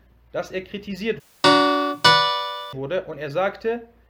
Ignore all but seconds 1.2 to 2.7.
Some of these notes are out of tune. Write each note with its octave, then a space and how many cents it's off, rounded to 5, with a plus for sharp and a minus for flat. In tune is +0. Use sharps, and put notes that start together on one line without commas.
D4 -30 F#4 +0 A#5 +10
B4 -10 D5 +0 F#5 -10